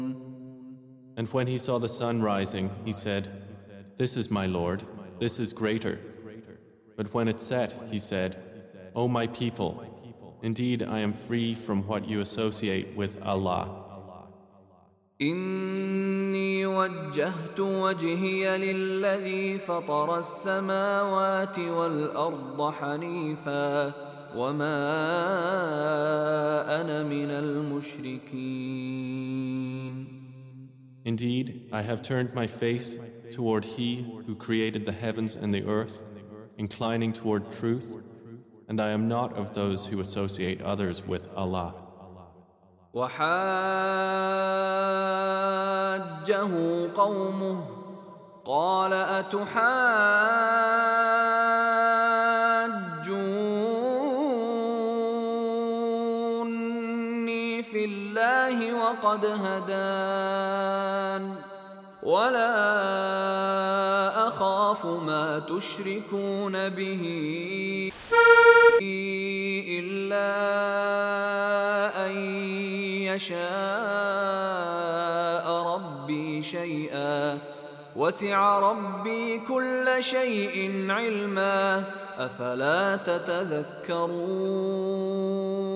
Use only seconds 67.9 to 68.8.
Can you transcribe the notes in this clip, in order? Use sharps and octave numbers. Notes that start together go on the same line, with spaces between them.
A#4